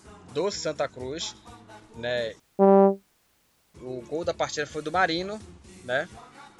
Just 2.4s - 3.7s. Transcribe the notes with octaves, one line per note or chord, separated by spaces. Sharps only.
G3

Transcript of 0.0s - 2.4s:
do Santa Cruz, né?